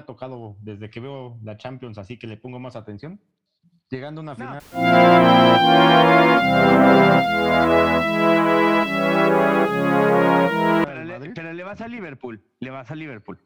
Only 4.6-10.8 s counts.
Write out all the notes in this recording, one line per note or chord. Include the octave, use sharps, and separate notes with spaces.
A#2 F3 C4 E4 F5
G5
E3 A#3 C#4 F4
F5
E2 C3 E3 G3 C4
F5
E2 E3 G#3
E5
E3 G#3 E4
E5
E3 G3 C#4
G#4
C#3 F3 G#3 C#4
A#4
E3 G#3 E4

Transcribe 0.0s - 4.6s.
tocado desde que veo la Champions así que le pongo más atención llegando a una final.